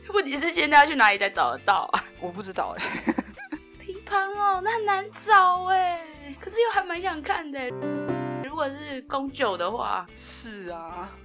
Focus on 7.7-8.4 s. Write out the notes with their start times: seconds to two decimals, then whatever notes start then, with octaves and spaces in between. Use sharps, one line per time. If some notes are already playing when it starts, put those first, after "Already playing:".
Already playing: C3 G3 C4
7.82 G3 D4
7.95 D4
8.08 C3 F4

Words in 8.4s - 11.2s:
如果是宫九的话，是啊。